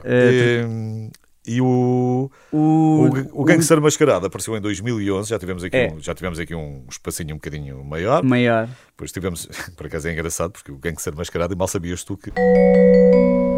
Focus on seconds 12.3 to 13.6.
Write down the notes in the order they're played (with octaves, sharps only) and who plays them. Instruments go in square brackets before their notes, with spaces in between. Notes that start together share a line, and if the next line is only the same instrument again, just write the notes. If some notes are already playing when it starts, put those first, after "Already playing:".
[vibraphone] F#3 B4
C#5
F#3 B4
B4
B3 C#5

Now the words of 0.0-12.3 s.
Eh, E, e o. O, O, o Gangster Mascarado apareceu em 2011, já tivemos aqui, É. um, já tivemos aqui um espacinho um bocadinho maior. maior. Depois tivemos, por acaso é engraçado, porque o Gangster Mascarado, e mal sabias tu que